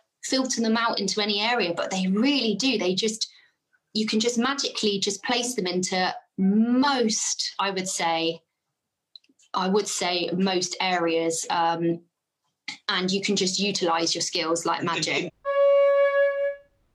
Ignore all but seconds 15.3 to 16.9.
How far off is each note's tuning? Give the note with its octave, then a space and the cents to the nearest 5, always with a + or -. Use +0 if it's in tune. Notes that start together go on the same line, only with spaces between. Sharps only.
C#5 +20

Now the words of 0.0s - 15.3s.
filter them out into any area, but they really do. They just you can just magically just place them into most, I would say, I would say most areas. Um, and you can just utilize your skills like magic.